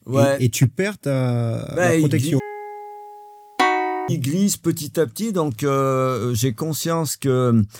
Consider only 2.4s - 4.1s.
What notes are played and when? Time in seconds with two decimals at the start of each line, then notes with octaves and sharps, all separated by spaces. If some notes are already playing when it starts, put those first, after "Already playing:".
Already playing: G#4
3.59 D#4 F#4 B5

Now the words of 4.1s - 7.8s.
Il, glisse petit à petit, donc euh, j'ai conscience que,